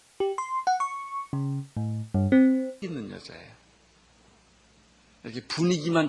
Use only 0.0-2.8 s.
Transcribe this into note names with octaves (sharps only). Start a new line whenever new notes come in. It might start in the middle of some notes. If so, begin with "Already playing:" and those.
G4
C6
F#5
C#6
C#3
A2
G2
C4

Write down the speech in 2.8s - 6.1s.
있는 여자예요. 이렇게 분위기만